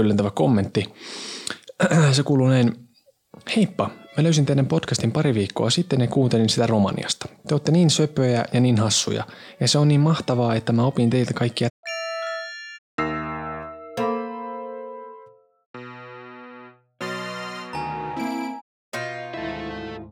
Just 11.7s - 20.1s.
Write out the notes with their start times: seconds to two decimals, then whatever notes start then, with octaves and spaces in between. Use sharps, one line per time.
11.86 E5 A6 D7 F7
12.22 F6 A6
12.98 D#2 D#4 A#4 E5 E6 C7
13.97 A#3 A4 C5 B5
15.74 B2
17.01 B2 F#3 C#5 D#5 C6 F6 A6
17.73 D2 D#3 G#5 A#5
18.16 A#3 C4 E4 D7
18.93 B2 D#4 F4
19.34 G#1 D2 G#2 E4 A4 E5